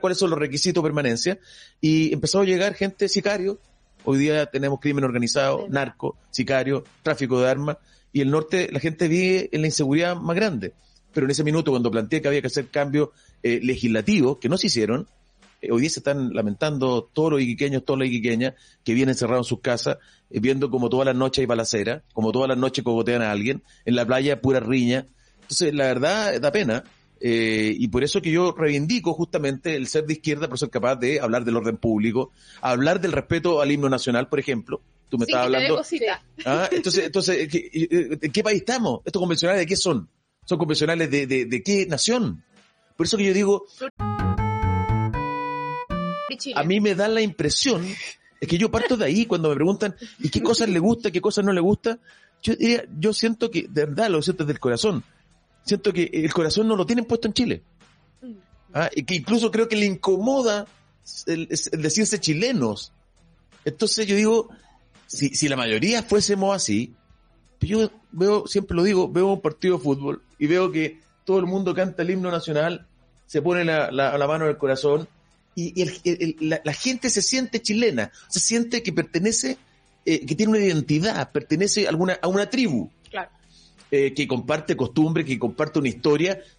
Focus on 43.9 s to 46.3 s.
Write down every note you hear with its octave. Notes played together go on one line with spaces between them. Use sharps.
G#2 G#4
F#2
G#2 A4
F#2
A2
D3 B4
F3 D5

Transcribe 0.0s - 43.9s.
¿Cuáles son los requisitos de permanencia? Y empezó a llegar gente sicario. Hoy día tenemos crimen organizado, narco, sicario, tráfico de armas. Y el norte, la gente vive en la inseguridad más grande. Pero en ese minuto, cuando planteé que había que hacer cambios eh, legislativos, que no se hicieron, eh, hoy día se están lamentando todos los iquiqueños, todas las iquiqueñas que vienen encerrados en sus casas, eh, viendo como todas las noches hay balacera, como todas las noches cogotean a alguien, en la playa pura riña. Entonces, la verdad, da pena. eh, y por eso que yo reivindico justamente el ser de izquierda por ser capaz de hablar del orden público, hablar del respeto al himno nacional, por ejemplo, tú me Sí, estabas hablando. Ah, entonces, entonces, ¿qué- eh, ¿en qué país estamos? ¿Estos convencionales de qué son? ¿Son convencionales de, de, de qué nación? Por eso que yo digo,